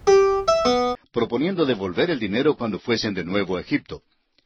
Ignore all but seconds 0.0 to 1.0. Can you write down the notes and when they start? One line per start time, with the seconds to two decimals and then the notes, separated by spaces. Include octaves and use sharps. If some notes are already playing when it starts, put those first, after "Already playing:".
0.07 G4
0.48 E5
0.65 B3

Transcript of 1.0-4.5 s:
proponiendo devolver el dinero cuando fuesen de nuevo a Egipto.